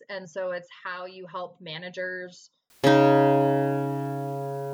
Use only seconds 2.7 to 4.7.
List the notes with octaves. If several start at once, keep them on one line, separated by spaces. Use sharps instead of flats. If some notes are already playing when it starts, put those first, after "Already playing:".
C#3 D#4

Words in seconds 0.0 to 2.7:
And so it's how you help managers,